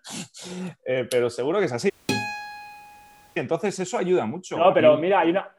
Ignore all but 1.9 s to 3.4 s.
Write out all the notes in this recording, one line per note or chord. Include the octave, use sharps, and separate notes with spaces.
G#5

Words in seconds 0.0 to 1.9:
pero seguro que es así.